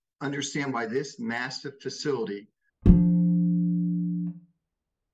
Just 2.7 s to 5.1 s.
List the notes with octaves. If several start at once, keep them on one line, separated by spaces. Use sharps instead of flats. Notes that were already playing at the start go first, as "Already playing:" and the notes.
F3 D4